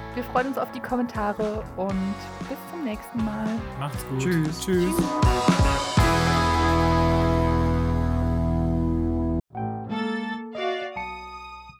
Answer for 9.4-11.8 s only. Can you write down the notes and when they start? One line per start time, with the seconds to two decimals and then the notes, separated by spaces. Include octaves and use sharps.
9.55 A1 F#5 G5
9.89 G#3 A#3 A4 A6
10.55 F#4 D5 D#5 F5
10.96 B1 A5 D#6 C#7